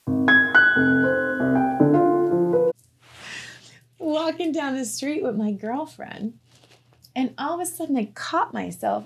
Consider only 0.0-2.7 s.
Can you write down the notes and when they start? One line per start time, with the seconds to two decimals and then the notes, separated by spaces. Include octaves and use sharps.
0.07 G#1
0.28 G#6
0.55 F#6
0.76 F1
1.04 C4
1.40 C2
1.55 G5
1.80 D3
1.94 F4
2.31 F3
2.53 B4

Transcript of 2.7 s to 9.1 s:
walking down the street with my girlfriend, and all of a sudden I caught myself.